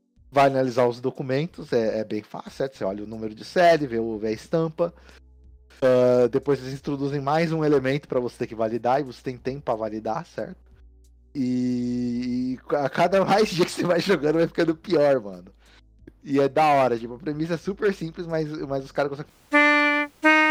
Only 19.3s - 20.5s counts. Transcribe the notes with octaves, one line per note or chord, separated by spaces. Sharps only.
D4
D#4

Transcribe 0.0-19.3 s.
vai analisar os documentos, é, é bem fácil, certo? Você olha o número de série, vê, vê a estampa. Uh, depois eles introduzem mais um elemento para você ter que validar, e você tem tempo para validar, certo? E, a cada mais dia que você vai jogando, vai ficando pior, mano. E é da hora, tipo, a premissa é super simples, mas, mas os caras conseguem